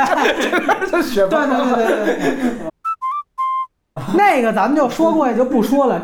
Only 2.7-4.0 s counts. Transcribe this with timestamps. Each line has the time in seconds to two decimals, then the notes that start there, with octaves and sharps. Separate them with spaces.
2.85 E6
3.02 C6
3.12 D6
3.38 C6